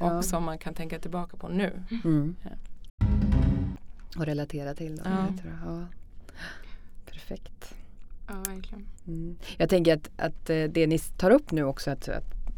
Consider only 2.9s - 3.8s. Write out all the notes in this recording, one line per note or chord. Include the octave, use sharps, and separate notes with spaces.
G#2
C3
F2
C3
F#2